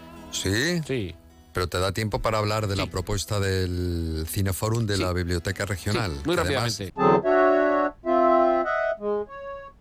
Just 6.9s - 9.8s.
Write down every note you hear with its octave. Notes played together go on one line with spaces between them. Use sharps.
E2 D3 F#3 C4 G#4 A5
D4 F#4 C#5 E5
C4 F4 E5
D#5 E5 F#5
G#3
C#5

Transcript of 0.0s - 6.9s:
¿Sí? Sí. Pero te da tiempo para hablar de la propuesta del Cineforum de la Biblioteca Regional. Sí, muy Además, rápidamente.